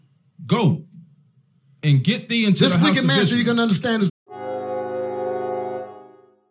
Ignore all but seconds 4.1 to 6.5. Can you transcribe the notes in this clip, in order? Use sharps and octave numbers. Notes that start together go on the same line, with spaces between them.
G#2 C3 F#4 G#4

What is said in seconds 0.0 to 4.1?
Go and get thee into this the house wicked man, so you're going to understand, is